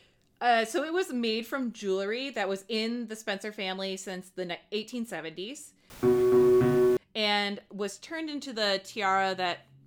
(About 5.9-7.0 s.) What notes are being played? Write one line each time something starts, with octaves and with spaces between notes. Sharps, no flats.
B2
B2
B2